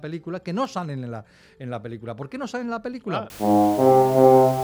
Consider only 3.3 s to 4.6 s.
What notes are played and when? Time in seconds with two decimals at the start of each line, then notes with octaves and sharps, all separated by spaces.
3.41 G#2
3.78 C3
4.15 C3